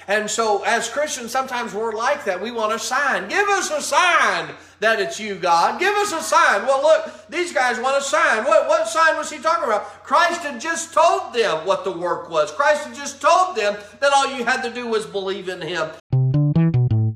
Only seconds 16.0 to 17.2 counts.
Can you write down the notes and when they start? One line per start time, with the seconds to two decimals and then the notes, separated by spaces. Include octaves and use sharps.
16.13 C3
16.34 D3
16.55 E3
16.74 B2
16.91 A2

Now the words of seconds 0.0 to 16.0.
And so as Christians, sometimes we're like that. We want a sign. Give us a sign that it's you, God. Give us a sign. Well, look, these guys want a sign. What, what sign was he talking about? Christ had just told them what the work was. Christ had just told them that all you had to do was believe in him.